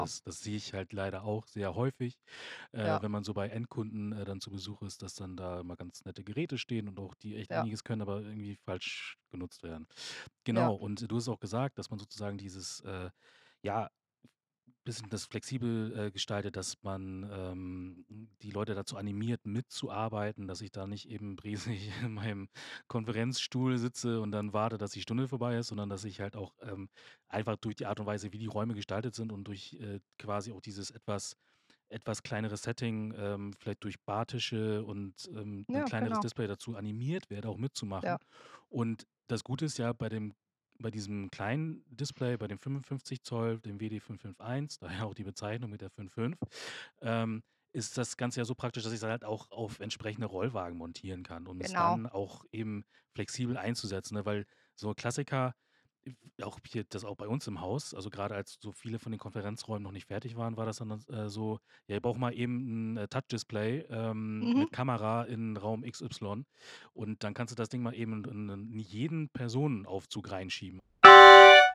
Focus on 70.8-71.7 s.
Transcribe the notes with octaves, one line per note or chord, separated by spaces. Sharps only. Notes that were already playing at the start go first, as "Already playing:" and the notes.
G4 D5 F#5 C6 E6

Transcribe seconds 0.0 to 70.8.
Das, das, sehe ich halt leider auch sehr häufig, äh, ja. wenn man so bei Endkunden äh, dann zu Besuch ist, dass dann da immer ganz nette Geräte stehen und auch die echt ja. einiges können, aber irgendwie falsch genutzt werden. Genau. Ja. Und du hast auch gesagt, dass man sozusagen dieses äh, ja, bisschen das flexibel äh, gestaltet, dass man ähm, die Leute dazu animiert, mitzuarbeiten, dass ich da nicht eben bresig in meinem Konferenzstuhl sitze und dann warte, dass die Stunde vorbei ist, sondern dass ich halt auch ähm, einfach durch die Art und Weise, wie die Räume gestaltet sind und durch äh, quasi auch dieses etwas etwas kleinere Setting, ähm, vielleicht durch Bartische und ähm, ein kleineres genau. Display dazu animiert werde, auch mitzumachen. Ja. Und das Gute ist ja bei dem bei diesem kleinen Display, bei dem 55 Zoll, dem WD551, daher auch die Bezeichnung mit der 5.5, ähm, ist das Ganze ja so praktisch, dass ich es halt auch auf entsprechende Rollwagen montieren kann, um es dann auch eben flexibel einzusetzen. Ne? Weil so Klassiker, auch hier, das auch bei uns im Haus, also gerade als so viele von den Konferenzräumen noch nicht fertig waren, war das dann äh, so, ja, ich brauche mal eben ein äh, Touch-Display ähm, Mhm. mit Kamera in Raum XY und dann kannst du das Ding mal eben in, in jeden Personenaufzug reinschieben.